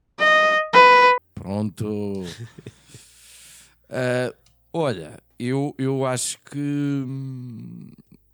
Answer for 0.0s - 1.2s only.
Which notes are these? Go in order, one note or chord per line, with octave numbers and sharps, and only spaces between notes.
D#5
B4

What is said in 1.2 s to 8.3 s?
Pronto. Ah, olha, eu, eu acho que hum,